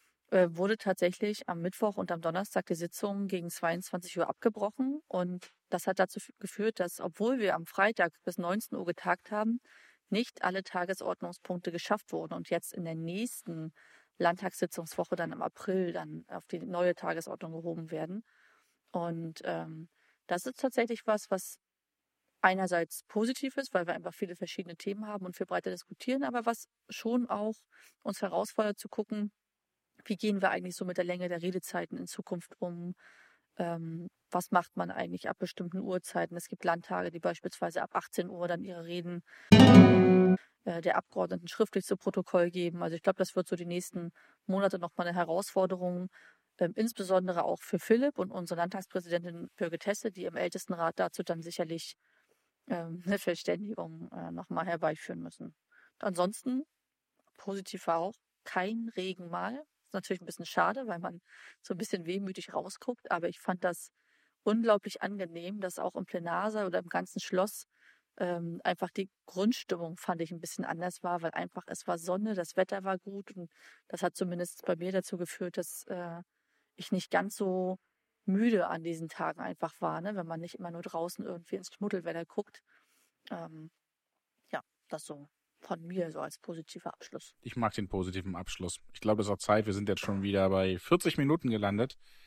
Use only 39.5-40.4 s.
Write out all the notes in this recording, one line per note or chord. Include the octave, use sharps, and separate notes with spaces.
A3
C4
B3
F#3